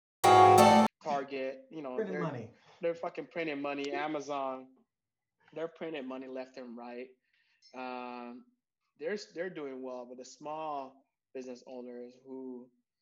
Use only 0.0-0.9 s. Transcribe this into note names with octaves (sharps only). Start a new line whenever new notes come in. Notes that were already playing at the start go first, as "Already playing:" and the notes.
G#2 E3 F#4 G#4 F5 G5
A3 A4 D5 A5